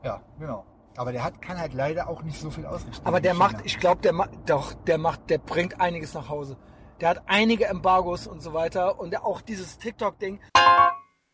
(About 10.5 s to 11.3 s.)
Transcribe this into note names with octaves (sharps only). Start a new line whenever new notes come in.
F4 C5 F5 G#5 C6
C6
C#6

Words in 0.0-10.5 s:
Ja, genau. Aber der hat, kann halt leider auch nicht so viel ausrichten. Aber der China. macht, ich glaube, der macht, doch, der macht, der bringt einiges nach Hause. Der hat einige Embargos und so weiter und der, auch dieses TikTok-Ding.